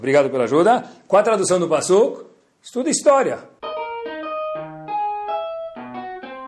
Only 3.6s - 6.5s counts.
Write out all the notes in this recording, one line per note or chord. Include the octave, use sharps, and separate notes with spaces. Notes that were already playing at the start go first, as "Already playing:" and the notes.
D#5
A#4
D#4
D#5
D#3
G#4
E5
B2
F#4
C4